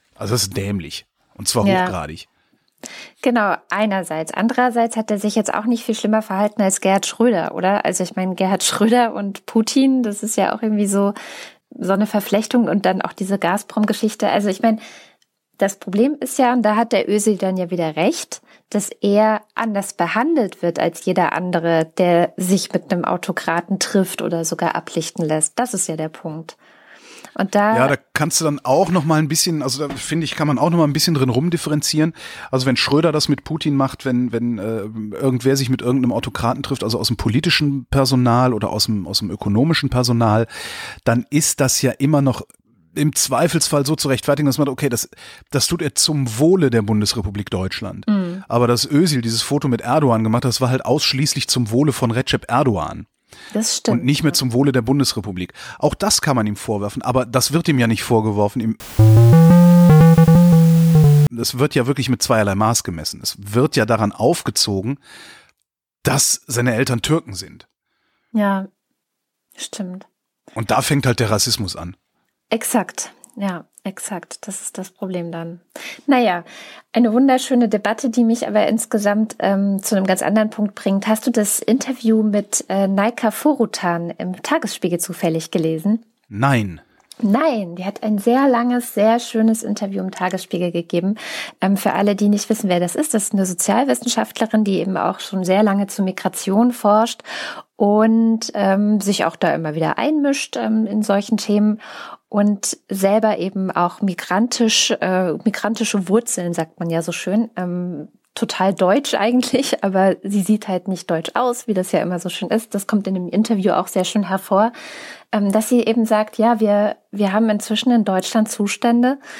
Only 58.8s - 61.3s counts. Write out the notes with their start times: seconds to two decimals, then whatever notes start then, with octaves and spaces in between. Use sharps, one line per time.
58.99 A2
59.16 A#2
59.33 E3
59.50 F3
59.89 D#3
60.01 E3
60.18 E3
60.28 E3
60.35 F3
60.52 E3
60.95 D#3
61.04 D3